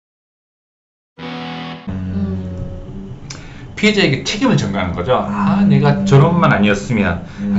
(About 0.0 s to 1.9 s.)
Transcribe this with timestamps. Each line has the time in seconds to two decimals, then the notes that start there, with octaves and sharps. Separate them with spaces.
1.19 E2 B3 C#4 F#4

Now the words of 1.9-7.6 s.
음. 피해자에게 책임을 전가하는 거죠. 아, 음. 내가 저런만 아니었으면 음.